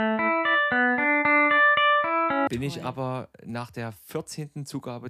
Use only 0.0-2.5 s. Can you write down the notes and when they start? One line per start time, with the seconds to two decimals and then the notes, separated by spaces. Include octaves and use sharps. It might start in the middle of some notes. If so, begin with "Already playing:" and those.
Already playing: A3
0.19 E4
0.45 D5
0.72 B3
0.98 D4
1.25 D4
1.51 D5
1.77 D5
2.04 E4
2.30 C#4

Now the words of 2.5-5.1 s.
bin ich Toll. aber nach der 14. Zugabe